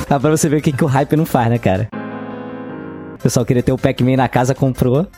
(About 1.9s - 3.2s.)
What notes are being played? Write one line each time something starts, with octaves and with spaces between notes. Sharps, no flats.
A2 E3 G#3 C4
B3
B3
C4
F#2 D#3 G#3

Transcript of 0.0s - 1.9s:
Dá pra você ver o que, que o hype não faz, né, cara?